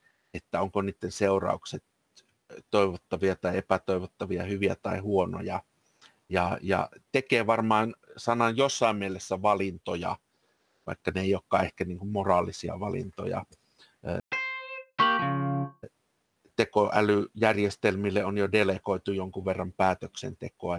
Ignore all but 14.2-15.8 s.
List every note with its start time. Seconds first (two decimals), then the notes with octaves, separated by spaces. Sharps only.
14.33 C5
15.00 A#3 G4 C#6 G6 F#7
15.19 C#3 F3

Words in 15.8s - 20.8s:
Tekoälyjärjestelmille on jo delegoitu jonkun verran päätöksentekoa